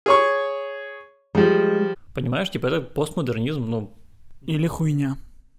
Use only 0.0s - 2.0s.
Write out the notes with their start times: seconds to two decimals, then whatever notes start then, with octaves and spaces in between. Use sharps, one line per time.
0.06 G#4 C#5 C#6
1.35 F3 G3 G#3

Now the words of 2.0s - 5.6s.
понимаешь, типа это постмодернизм, ну, Или хуйня?